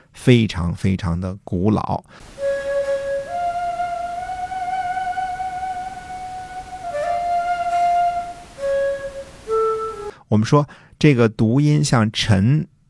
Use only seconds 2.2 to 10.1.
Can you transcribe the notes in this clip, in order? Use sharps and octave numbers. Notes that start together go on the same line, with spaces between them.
C#5
C#5
F5
F#5
F#5
F5
D5
F5
F5
C#5
A4
G#4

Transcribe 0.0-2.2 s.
非常非常的古老。